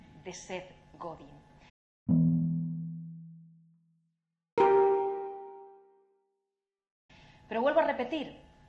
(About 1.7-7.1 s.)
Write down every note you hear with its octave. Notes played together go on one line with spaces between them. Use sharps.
E3 G#3 B3
G4 A#4